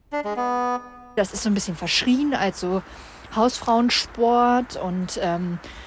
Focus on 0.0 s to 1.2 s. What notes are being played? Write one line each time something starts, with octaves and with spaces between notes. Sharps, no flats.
D4
G#3
B3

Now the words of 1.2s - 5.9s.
Das ist so ein bisschen verschrien als so Hausfrauensport und ähm,